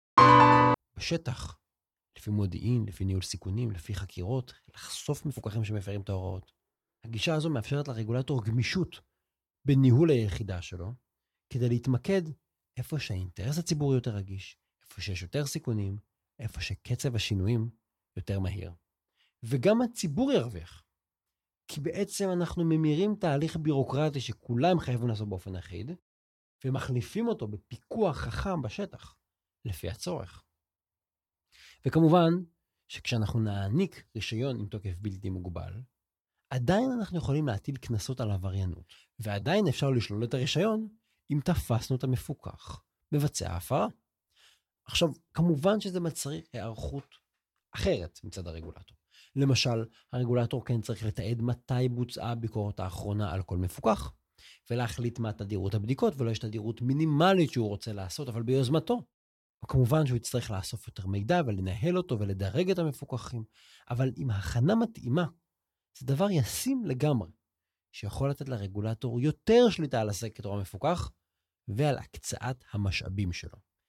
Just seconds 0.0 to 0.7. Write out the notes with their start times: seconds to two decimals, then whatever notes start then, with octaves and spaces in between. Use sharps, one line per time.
0.18 B2 B3 D4 C6
0.28 B5
0.40 A5
0.52 B5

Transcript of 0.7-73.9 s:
בשטח, לפי מודיעין, לפי ניהול סיכונים, לפי חקירות, לחשוף מפוקחים שמפרים את ההוראות. הגישה הזו מאפשרת לרגולטור גמישות בניהול היחידה שלו, כדי להתמקד איפה שהאינטרס הציבורי יותר רגיש, איפה שיש יותר סיכונים, איפה שקצב השינויים יותר מהיר. וגם הציבור ירוויח. כי בעצם אנחנו ממירים תהליך בירוקרטי שכולם חייבים לעשות באופן אחיד, ומחליפים אותו בפיקוח חכם בשטח, לפי הצורך. וכמובן, שכשאנחנו נעניק רישיון עם תוקף בלתי מוגבל, עדיין אנחנו יכולים להטיל קנסות על עבריינות, ועדיין אפשר לשלול את הרישיון אם תפסנו את המפוקח מבצע הפרה. עכשיו, כמובן שזה מצריך היערכות אחרת מצד הרגולטור. למשל, הרגולטור כן צריך לתעד מתי בוצעה הביקורת האחרונה על כל מפוקח, ולהחליט מה תדירות הבדיקות, ולא יש תדירות מינימלית שהוא רוצה לעשות, אבל ביוזמתו. וכמובן שהוא יצטרך לאסוף יותר מידע ולנהל אותו ולדרג את המפוקחים, אבל עם הכנה מתאימה, זה דבר ישים לגמרי, שיכול לתת לרגולטור יותר שליטה על הסקטור המפוקח ועל הקצאת המשאבים שלו.